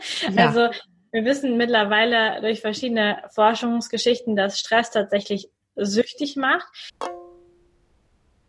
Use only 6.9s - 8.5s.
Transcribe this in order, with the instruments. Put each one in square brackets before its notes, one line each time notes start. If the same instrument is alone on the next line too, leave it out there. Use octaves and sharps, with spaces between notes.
[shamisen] F4 C5 C#5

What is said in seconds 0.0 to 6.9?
Ja. Also wir wissen mittlerweile durch verschiedene Forschungsgeschichten, dass Stress tatsächlich süchtig macht,